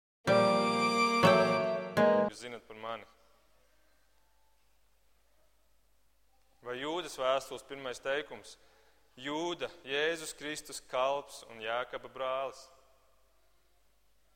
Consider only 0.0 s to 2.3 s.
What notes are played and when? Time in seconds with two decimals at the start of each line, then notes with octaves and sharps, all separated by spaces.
0.27 A#2 F3 G3 A#3 D6
1.23 F#3 A4 C#5 E5 G5
1.97 G#3 A#3 B3 D#4